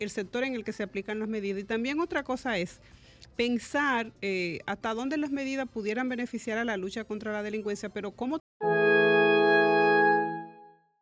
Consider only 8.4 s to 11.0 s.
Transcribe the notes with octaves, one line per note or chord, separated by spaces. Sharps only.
E3 A3 G#4 G#5